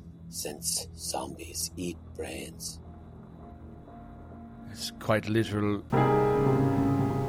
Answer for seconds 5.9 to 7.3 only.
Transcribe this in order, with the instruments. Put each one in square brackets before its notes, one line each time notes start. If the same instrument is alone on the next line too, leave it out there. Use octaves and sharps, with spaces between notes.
[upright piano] C3 [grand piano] G3 A#3 D#4 G#4
[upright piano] C#3
C3
C#3
C#3
C3
C#3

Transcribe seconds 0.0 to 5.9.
since zombies eat brains. It's quite literal.